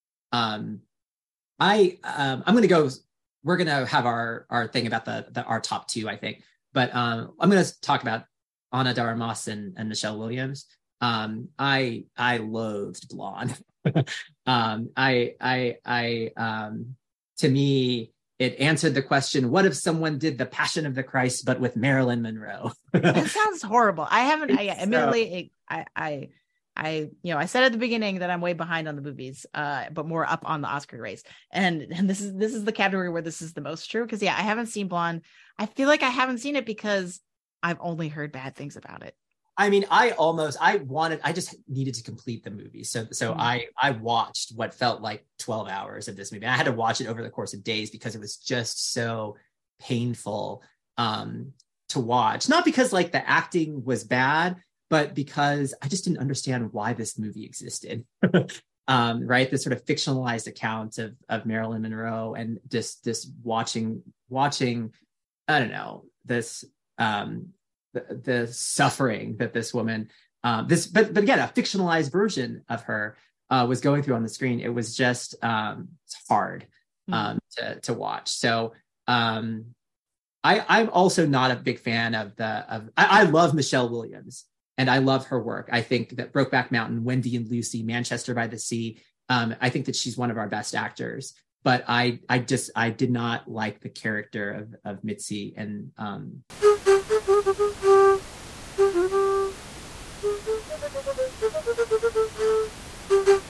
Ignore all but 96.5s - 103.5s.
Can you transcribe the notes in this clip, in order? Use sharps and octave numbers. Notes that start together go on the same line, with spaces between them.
G#4
G4
A4
G4
G#4
G4
G#4
G4
G4
F4
F#4
G4
G#4
A4
D#5
D5
C#5
C#5
C5
A4
D#5
A#4
A#4
A4
A#4
A4
A4
G4
G4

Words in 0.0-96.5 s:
Um, i um, i'm gonna go we're gonna have our our thing about the, the our top two i think. But um, i'm gonna talk about Ana de Armas and, and Michelle Williams. Um, I I loathed Blonde. um, I I I um, to me it answered the question: What if someone did the Passion of the Christ but with Marilyn Monroe? that sounds horrible. I haven't. I admittedly, I I I you know I said at the beginning that I'm way behind on the movies, uh, but more up on the Oscar race. And and this is this is the category where this is the most true because yeah, I haven't seen Blonde. I feel like I haven't seen it because I've only heard bad things about it. I mean, I almost I wanted I just needed to complete the movie. So so mm-hmm. I I watched what felt like 12 hours of this movie. I had to watch it over the course of days because it was just so painful um to watch. Not because like the acting was bad, but because I just didn't understand why this movie existed. um, right? This sort of fictionalized account of of Marilyn Monroe and just this watching watching I don't know this um, the, the suffering that this woman, uh, this, but but again, a fictionalized version of her uh, was going through on the screen. It was just um, it's hard hmm. um, mm-hmm. to to watch. So um, I I'm also not a big fan of the of I, I love Michelle Williams and I love her work. I think that Brokeback Mountain, Wendy and Lucy, Manchester by the Sea. Um, I think that she's one of our best actors but I I just I did not like the character of of Mitzi and um,